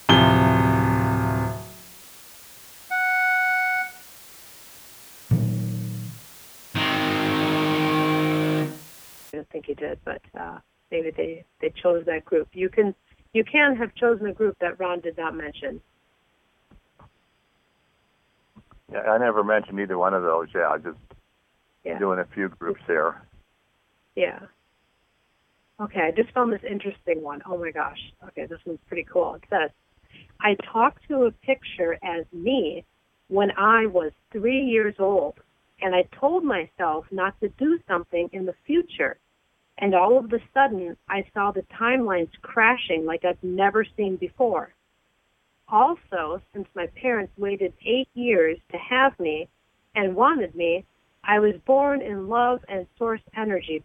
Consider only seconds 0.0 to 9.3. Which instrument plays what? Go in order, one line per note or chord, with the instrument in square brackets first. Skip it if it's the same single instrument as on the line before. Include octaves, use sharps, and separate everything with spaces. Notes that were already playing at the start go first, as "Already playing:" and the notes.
[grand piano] D1 C3 F3 G7
[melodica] F#5
[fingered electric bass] A#2 D#3 F#3
[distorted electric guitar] D#3 C4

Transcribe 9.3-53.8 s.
don't think you did, but uh, maybe they they chose that group. You can you can have chosen a group that Ron did not mention. Yeah, I never mentioned either one of those. Yeah, I just yeah. doing a few groups there. Yeah. Okay, I just found this interesting one. Oh my gosh. Okay, this one's pretty cool. It says, I talked to a picture as me when I was three years old, and I told myself not to do something in the future. And all of a sudden, I saw the timelines crashing like I've never seen before. Also, since my parents waited eight years to have me and wanted me, I was born in love and source energy,